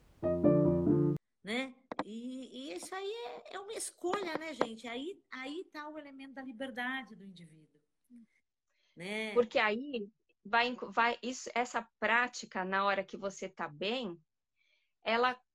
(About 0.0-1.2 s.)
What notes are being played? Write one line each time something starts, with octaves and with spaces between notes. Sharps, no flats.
F2 D#5
D3 F3 D5
F2
D3 F3